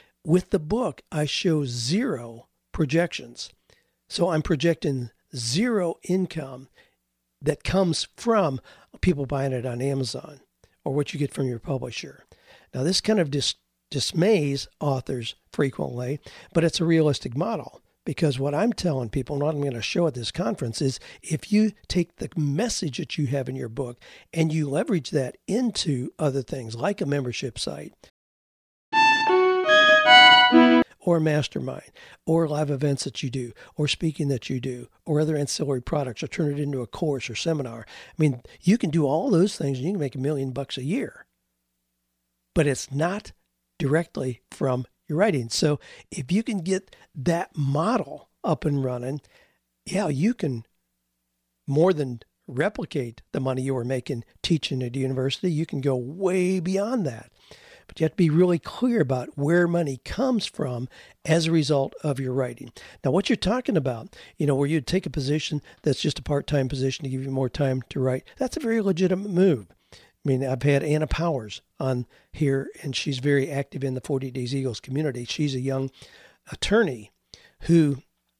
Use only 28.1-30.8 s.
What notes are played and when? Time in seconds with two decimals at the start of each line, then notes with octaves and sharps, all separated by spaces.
28.94 A5
29.30 F#4
29.66 D#5 G#6
30.07 F#5 B5
30.52 B3 E4